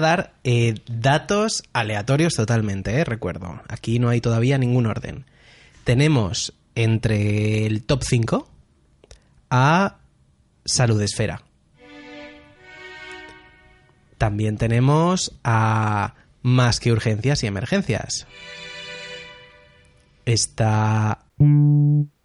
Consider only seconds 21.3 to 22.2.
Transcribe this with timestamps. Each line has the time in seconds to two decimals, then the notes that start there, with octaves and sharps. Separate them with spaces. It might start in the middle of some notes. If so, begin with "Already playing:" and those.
21.40 D3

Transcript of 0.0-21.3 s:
dar eh, datos aleatorios totalmente, ¿eh? recuerdo. Aquí no hay todavía ningún orden. Tenemos entre el top 5 a Salud Esfera. También tenemos a Más que Urgencias y Emergencias. Está